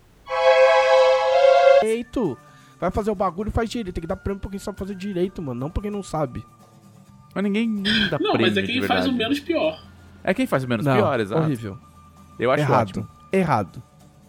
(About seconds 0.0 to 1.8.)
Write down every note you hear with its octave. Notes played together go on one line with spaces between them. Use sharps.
C5 E5 G#5 B5 C#6
C5 C#5 F5